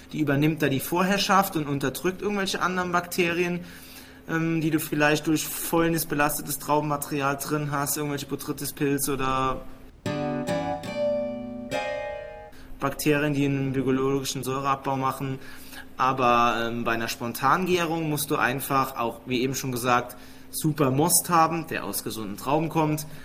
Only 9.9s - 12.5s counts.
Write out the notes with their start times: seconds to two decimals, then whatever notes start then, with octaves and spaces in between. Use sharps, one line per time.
10.06 D3 B3 F#4 G#4 D5 A5
10.47 F#2 E3 D5 F#5 G#5
10.83 B2 A3 D5
11.71 A#4 C5 D5 D#5 F5 G#5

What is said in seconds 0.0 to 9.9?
die übernimmt da die Vorherrschaft und unterdrückt irgendwelche anderen Bakterien ähm, die du vielleicht durch Fäulnis belastetes Traubenmaterial drin hast, irgendwelche Botrytis-Pilze oder